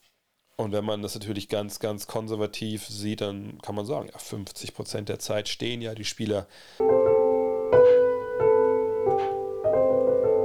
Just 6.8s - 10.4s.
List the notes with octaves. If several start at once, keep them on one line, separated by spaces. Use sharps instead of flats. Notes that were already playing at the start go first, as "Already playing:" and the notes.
Already playing: G4 A4
C5
A4
B4
A4
G4
D#5
C5
B4
B4
A4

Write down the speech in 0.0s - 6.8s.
Und wenn man das natürlich ganz, ganz konservativ sieht, dann kann man sagen, ja, 50 Prozent der Zeit stehen ja die Spieler